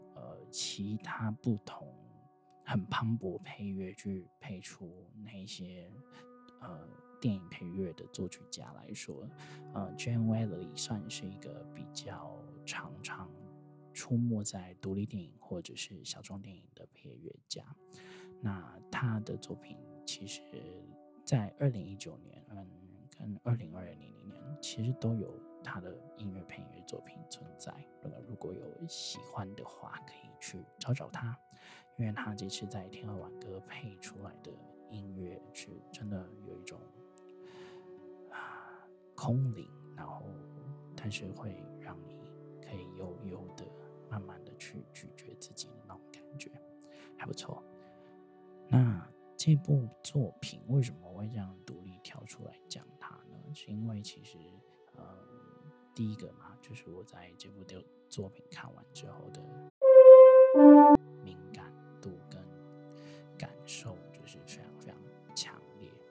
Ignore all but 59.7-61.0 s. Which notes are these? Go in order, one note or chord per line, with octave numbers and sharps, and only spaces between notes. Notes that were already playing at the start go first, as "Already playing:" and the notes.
C5
D4